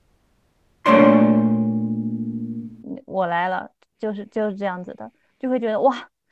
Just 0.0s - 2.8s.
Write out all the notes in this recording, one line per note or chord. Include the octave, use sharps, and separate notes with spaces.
A#2 A3 D4 C#5 D5 C6